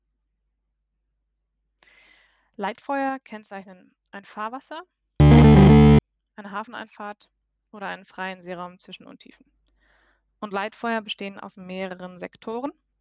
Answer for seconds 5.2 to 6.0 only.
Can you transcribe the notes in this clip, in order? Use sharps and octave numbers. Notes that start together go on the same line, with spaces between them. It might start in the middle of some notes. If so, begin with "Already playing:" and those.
Already playing: D2 D3
A#3
A3
G3
A3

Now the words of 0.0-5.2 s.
Leitfeuer kennzeichnen ein Fahrwasser,